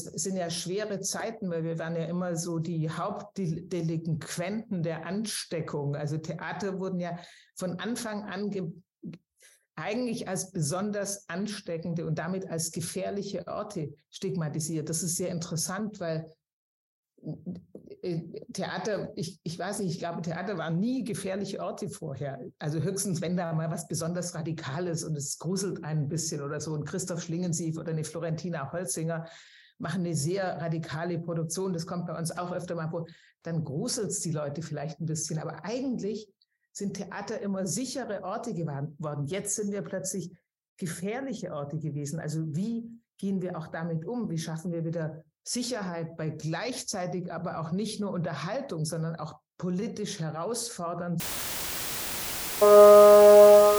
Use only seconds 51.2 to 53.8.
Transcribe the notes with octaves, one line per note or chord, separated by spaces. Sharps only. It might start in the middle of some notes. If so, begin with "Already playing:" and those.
G#3